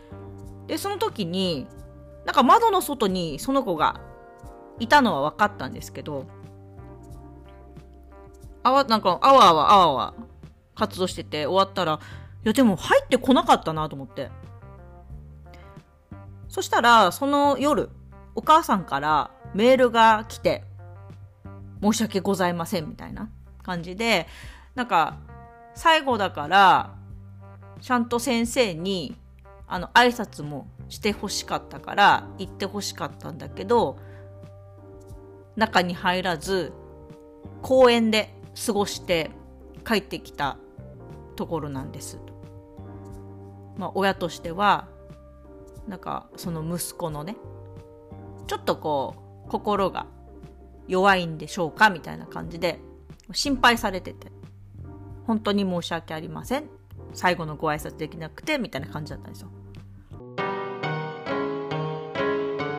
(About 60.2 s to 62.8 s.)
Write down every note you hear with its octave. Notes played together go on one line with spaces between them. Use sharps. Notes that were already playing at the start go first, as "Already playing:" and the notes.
Already playing: B2
G3 B3 D#4
D#3 F#5
G#3 C#4 E4
D#3
G#3 C#4 E4
D3 F#5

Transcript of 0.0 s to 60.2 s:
で、その時に、なんか窓の外にその子がいたのは分かったんですけど、あわ、なんか、あわあわあわあわ活動してて終わったら、いやでも入ってこなかったなと思って。そしたら、その夜、お母さんからメールが来て、申し訳ございませんみたいな感じで、なんか、最後だから、ちゃんと先生に、あの、挨拶もして欲しかったから、行って欲しかったんだけど、中に入らず、公園で過ごして帰ってきたところなんです。まあ、親としては、なんか、その息子のね、ちょっとこう、心が弱いんでしょうかみたいな感じで、心配されてて、本当に申し訳ありません。最後のご挨拶できなくて、みたいな感じだったんですよ。